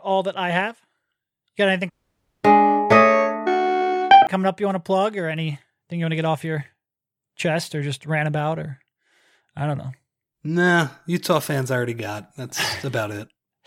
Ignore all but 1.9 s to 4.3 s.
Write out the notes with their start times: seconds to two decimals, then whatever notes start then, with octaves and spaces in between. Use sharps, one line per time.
2.44 G#3 D4
2.90 A3 D4 C#5 D#5
3.47 F#4
4.11 G5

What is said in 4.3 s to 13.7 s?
coming up you want to plug, or anything you want to get off your chest, or just ran about, or I don't know. Nah, Utah fans already got. That's about it.